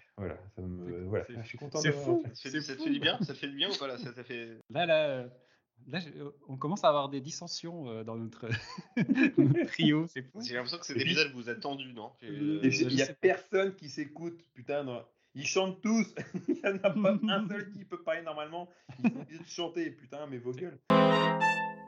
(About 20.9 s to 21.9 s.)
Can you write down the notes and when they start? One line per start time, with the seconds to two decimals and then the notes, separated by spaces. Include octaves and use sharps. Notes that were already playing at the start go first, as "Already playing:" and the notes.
Already playing: E3 G#3 C4
21.12 A#5
21.42 A5